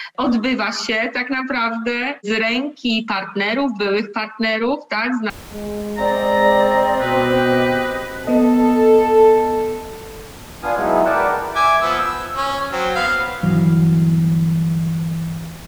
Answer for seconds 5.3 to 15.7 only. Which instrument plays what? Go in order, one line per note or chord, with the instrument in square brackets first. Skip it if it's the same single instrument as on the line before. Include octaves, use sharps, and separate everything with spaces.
[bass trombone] G#3
[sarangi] C4 [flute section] D5 D#5 [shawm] A#5
[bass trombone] B2 [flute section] G4 D#5 [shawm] B4
[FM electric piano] B3 D#5 [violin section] A4
[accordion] B3 D4 F4 F5 G#5 D#6
F#3 G#3 B3 D#4 E4
A#4 B4 D5 F#5 G5 A5
[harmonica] E5 G#5 D6
F3 B3 E6
E6
C#4
F#3 C4
B3 F5
[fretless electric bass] G1 E3 F#3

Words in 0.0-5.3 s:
odbywa się tak naprawdę z ręki partnerów, byłych partnerów, tak,